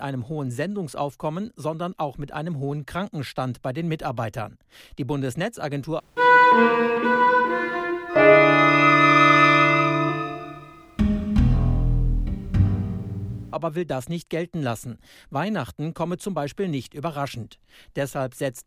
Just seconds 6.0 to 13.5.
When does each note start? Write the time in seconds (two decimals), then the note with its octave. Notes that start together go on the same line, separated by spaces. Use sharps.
6.18 B4
6.55 A#3
7.06 B4
7.48 F4
8.16 D3 D4 E4 F4 G#4 D#5 D#6
10.99 G#3 C4
11.36 E1 B3
12.27 G3
12.54 A#1 G2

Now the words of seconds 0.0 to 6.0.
einem hohen Sendungsaufkommen, sondern auch mit einem hohen Krankenstand bei den Mitarbeitern. Die Bundesnetzagentur